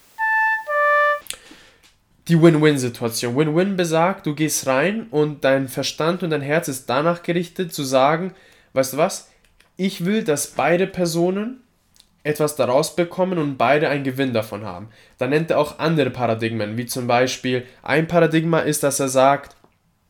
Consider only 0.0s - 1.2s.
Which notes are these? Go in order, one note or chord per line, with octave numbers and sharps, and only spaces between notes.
A5
D5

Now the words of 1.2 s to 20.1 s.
die Win-Win-Situation. Win-Win besagt, du gehst rein und dein Verstand und dein Herz ist danach gerichtet, zu sagen, weißt du was, ich will, dass beide Personen etwas daraus bekommen und beide einen Gewinn davon haben. Dann nennt er auch andere Paradigmen, wie zum Beispiel ein Paradigma ist, dass er sagt,